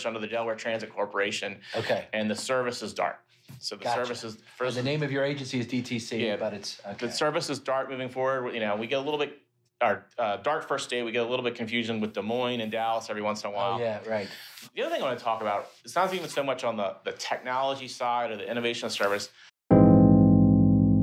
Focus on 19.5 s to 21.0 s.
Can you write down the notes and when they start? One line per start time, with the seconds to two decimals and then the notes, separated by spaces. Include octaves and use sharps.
19.71 A#1 G#2 E3 G#3 C4